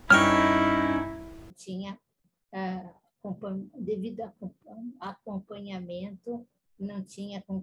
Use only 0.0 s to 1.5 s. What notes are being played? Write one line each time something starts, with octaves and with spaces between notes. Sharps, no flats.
G2 C#4 D#4 E4 G5 C#6 F6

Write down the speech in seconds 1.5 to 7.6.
tinha, ah, devido a acompanhamento, não tinha com